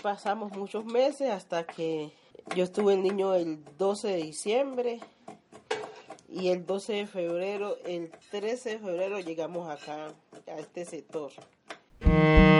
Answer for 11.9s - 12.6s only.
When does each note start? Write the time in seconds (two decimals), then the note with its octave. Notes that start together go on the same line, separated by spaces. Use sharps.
12.06 D#3 F3
12.37 F#3